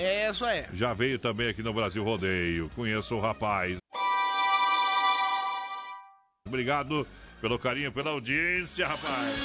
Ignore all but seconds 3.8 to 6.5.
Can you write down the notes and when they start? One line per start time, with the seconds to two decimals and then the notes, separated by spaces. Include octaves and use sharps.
3.96 G5 B5 D6